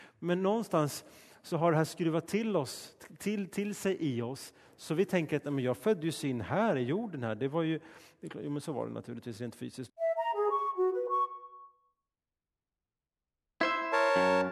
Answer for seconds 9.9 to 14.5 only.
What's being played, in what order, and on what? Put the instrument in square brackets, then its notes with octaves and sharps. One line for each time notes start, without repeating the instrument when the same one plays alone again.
[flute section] E5
A#5
G#4
C#6
F#4
B4
C#6
[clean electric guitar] E4 C5 E5
[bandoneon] A#4 C#5 A5
[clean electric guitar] F#2